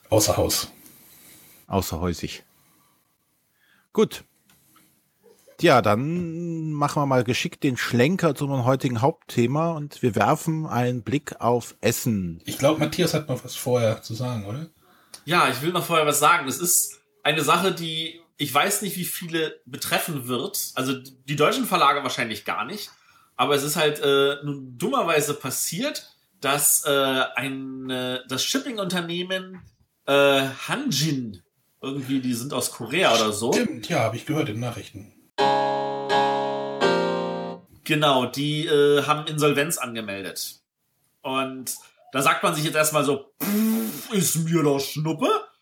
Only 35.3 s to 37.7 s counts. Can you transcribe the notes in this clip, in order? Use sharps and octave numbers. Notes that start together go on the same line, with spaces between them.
C#3 G#3 D#4 G#4
C#3 G#3 D#4 G#4
A#2 F3 C4 G4 A#4